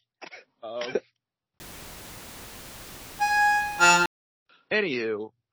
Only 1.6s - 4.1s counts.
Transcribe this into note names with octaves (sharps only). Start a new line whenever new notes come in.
G#5
F3 A5 F6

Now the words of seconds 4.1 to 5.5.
anywho,